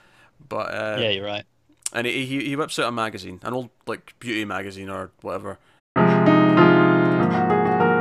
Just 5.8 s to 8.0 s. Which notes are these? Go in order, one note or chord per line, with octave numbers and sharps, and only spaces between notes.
C3 F3 G#3
D#4
C3 F3 G#3 F4
G#2 F3 A#3
F#4
G#4
F#4
F3 A#3 A#4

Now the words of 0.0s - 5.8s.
But uh, yeah, you're right. and he, he he whips out a magazine, an old like beauty magazine or whatever,